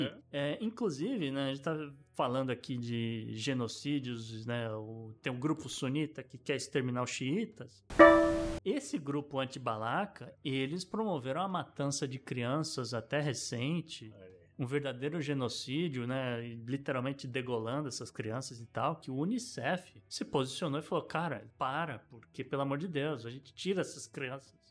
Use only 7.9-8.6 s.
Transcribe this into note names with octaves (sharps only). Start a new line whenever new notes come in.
E4 D5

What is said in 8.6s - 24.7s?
Esse grupo anti-balaca, eles promoveram a matança de crianças até recente, um verdadeiro genocídio, né? Literalmente degolando essas crianças e tal, que o Unicef se posicionou e falou: cara, para, porque pelo amor de Deus, a gente tira essas crianças